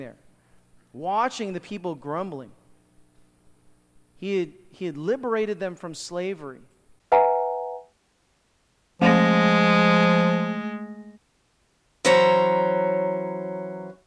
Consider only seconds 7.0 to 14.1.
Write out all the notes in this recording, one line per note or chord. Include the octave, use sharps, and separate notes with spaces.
B4 E5 F#5 G#5 A#5
F3 G#3 A3 A#6
E3 F#3 C#4 C5 C#5 A#5